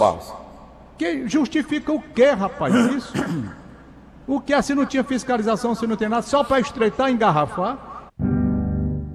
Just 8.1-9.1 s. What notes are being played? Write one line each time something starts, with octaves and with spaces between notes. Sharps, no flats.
G1 D2 B2 G3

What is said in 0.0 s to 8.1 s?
Barros. Que justifica o quê, rapaz? Isso? o que é se não tinha fiscalização, se não tem nada, só para estreitar, engarrafar?